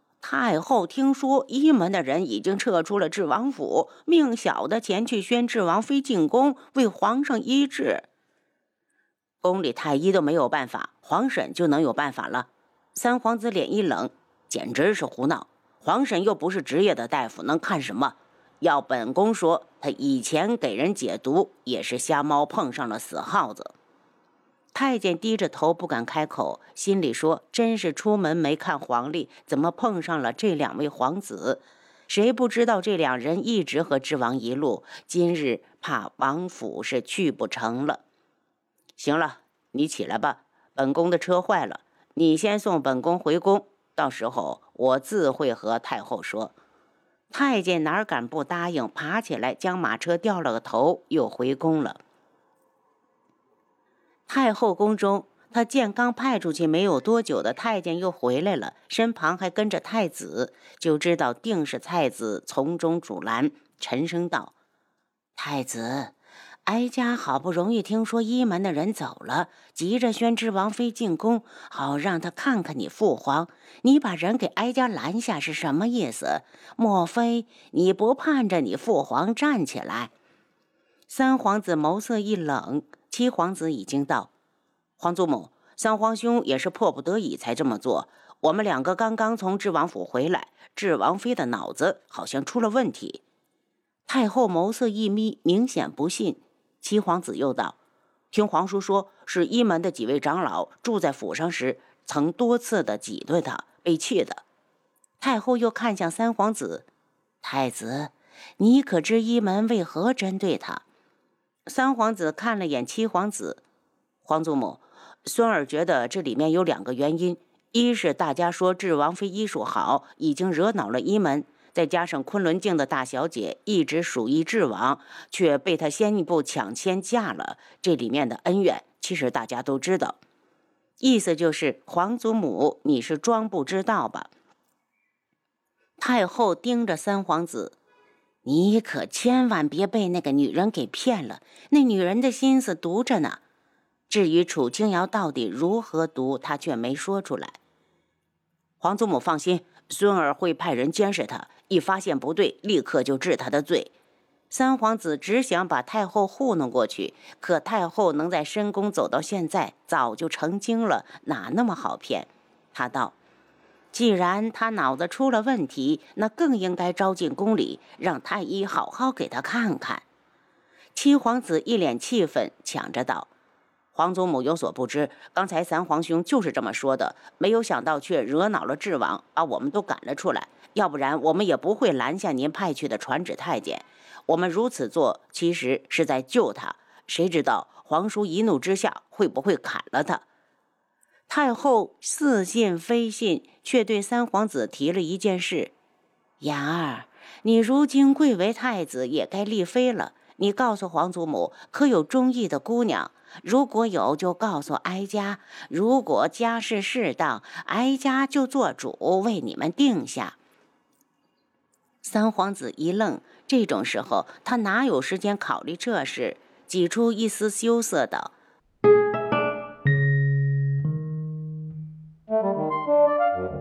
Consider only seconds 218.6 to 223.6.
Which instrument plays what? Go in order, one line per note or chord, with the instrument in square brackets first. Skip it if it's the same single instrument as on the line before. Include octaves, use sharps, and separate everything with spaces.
[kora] G#4
E5
D4
[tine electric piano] C#3 A#6
D#3
[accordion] A3
G3
D#3
C6
D4
D5
F5
F#2
D2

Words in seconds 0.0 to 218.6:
太后听说一门的人已经撤出了智王府，命小的前去宣智王妃进宫，为皇上医治。宫里太医都没有办法，皇婶就能有办法了。三皇子脸一冷，简直是胡闹！皇婶又不是职业的大夫，能看什么？要本宫说，他以前给人解毒也是瞎猫碰上了死耗子。太监低着头不敢开口，心里说：“真是出门没看黄历，怎么碰上了这两位皇子？谁不知道这两人一直和智王一路，今日怕王府是去不成了。”行了，你起来吧。本宫的车坏了，你先送本宫回宫，到时候我自会和太后说。太监哪敢不答应，爬起来将马车掉了个头，又回宫了。太后宫中，他见刚派出去没有多久的太监又回来了，身旁还跟着太子，就知道定是太子从中阻拦。沉声道：“太子，哀家好不容易听说一门的人走了，急着宣知王妃进宫，好让他看看你父皇。你把人给哀家拦下是什么意思？莫非你不盼着你父皇站起来？”三皇子眸色一冷。七皇子已经到，皇祖母、三皇兄也是迫不得已才这么做。我们两个刚刚从智王府回来，智王妃的脑子好像出了问题。太后眸色一眯，明显不信。七皇子又道：“听皇叔说，是一门的几位长老住在府上时，曾多次的挤兑他，被气的。太后又看向三皇子，太子，你可知一门为何针对他？三皇子看了眼七皇子，皇祖母，孙儿觉得这里面有两个原因：一是大家说智王妃医术好，已经惹恼了一门；再加上昆仑镜的大小姐一直属于智王，却被他先一步抢先嫁了，这里面的恩怨，其实大家都知道。意思就是皇祖母，你是装不知道吧？太后盯着三皇子。你可千万别被那个女人给骗了，那女人的心思毒着呢。至于楚清瑶到底如何毒，她却没说出来。皇祖母放心，孙儿会派人监视她，一发现不对，立刻就治她的罪。三皇子只想把太后糊弄过去，可太后能在深宫走到现在，早就成精了，哪那么好骗？他道。既然他脑子出了问题，那更应该招进宫里，让太医好好给他看看。七皇子一脸气愤，抢着道：“皇祖母有所不知，刚才三皇兄就是这么说的，没有想到却惹恼了智王，把我们都赶了出来。要不然我们也不会拦下您派去的传旨太监。我们如此做，其实是在救他。谁知道皇叔一怒之下会不会砍了他？”太后似信非信，却对三皇子提了一件事：“言儿，你如今贵为太子，也该立妃了。你告诉皇祖母，可有中意的姑娘？如果有，就告诉哀家；如果家事适当，哀家就做主为你们定下。”三皇子一愣，这种时候他哪有时间考虑这事？挤出一丝羞涩道。